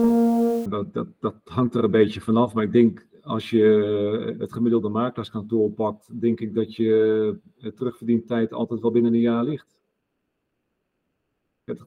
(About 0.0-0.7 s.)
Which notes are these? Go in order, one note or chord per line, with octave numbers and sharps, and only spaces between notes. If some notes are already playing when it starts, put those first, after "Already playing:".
Already playing: A#3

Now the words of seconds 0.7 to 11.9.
dat, dat, dat hangt er een beetje vanaf. Maar ik denk, als je het gemiddelde makelaarskantoor pakt, denk ik dat je terugverdientijd altijd wel binnen een jaar ligt. Het